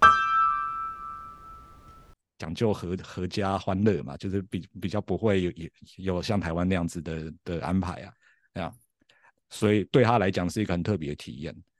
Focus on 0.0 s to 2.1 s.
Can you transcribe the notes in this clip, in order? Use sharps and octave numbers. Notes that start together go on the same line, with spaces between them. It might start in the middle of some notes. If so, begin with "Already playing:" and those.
D6 E6 G6